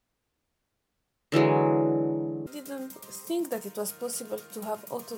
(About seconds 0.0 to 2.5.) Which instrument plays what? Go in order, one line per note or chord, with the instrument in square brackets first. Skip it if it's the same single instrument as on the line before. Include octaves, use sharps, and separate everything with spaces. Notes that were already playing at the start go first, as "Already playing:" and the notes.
[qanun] D3 E3 F#3 G#3